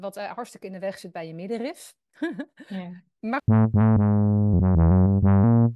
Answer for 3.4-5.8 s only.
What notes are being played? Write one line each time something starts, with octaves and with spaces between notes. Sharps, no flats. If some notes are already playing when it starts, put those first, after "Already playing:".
A2
G#2
A2
G#2
F2
F#2
E2
F#2
G2
G2
A#2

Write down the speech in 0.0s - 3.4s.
wat hartstikke in de weg zit bij je middenrif. ja. Maar